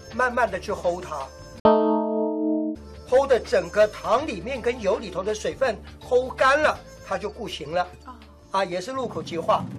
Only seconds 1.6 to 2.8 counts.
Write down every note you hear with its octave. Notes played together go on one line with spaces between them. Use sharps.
A3 D#4